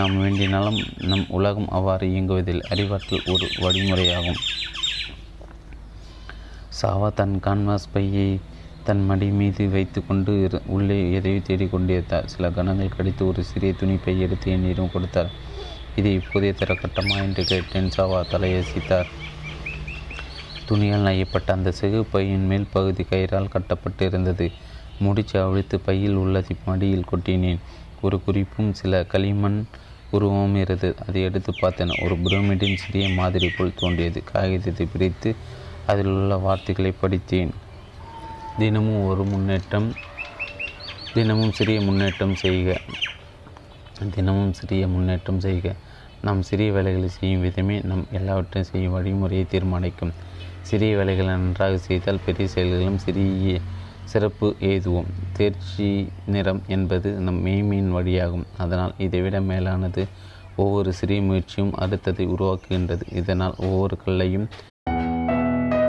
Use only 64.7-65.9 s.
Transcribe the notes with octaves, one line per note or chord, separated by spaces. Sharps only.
E2 F#5
B2 E5
D#5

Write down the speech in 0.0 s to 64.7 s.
நாம் வேண்டினாலும் நம் உலகம் அவ்வாறு இயங்குவதில் அறிவாற்றல் ஒரு வழிமுறையாகும். சாவா தன் கான்வாஸ் பையை தன் மடி மீது வைத்து கொண்டு இரு உள்ளே எதையோ தேடிக் கொண்டிருந்தார். சில கணங்கள் கடித்து ஒரு சிறிய துணி எடுத்து என்னிடம் கொடுத்தார். இது இப்போதைய தரக்கட்டமா? என்று கேட்டேன். சாவா தலையசித்தார். துணியால் நெய்யப்பட்ட அந்த சிறு பையின் மேல் பகுதி கயிறால் கட்டப்பட்டு இருந்தது முடிச்சு அவிழ்த்து பையில் உள்ளதை மடியில் கொட்டினேன். ஒரு குறிப்பும் சில களிமண் உருவமும் இருந்தது. அதை எடுத்து பார்த்தேன். ஒரு பிரமிடின் சிறிய மாதிரி போல் தோன்றியது. காகிதத்தை பிரித்து அதில் உள்ள வார்த்தைகளை படித்தேன். தினமும் ஒரு முன்னேற்றம் தினமும் சிறிய முன்னேற்றம் செய்க. தினமும் சிறிய முன்னேற்றம் செய்க. நாம் சிறிய வேலைகளை செய்யும் விதமே நம் எல்லாவற்றையும் செய்யும் வழிமுறையை தீர்மானிக்கும். சிறிய வேலைகளை நன்றாக செய்தால் பெரிய செயல்களும் சிறிய சிறப்பு ஏதுவோம். தேர்ச்சி நிறம் என்பது நம் மேய்மையின் வழியாகும். அதனால் இதைவிட மேலானது ஒவ்வொரு சிறிய முயற்சியும் அடுத்ததை உருவாக்குகின்றது. இதனால் ஒவ்வொரு கல்லையும்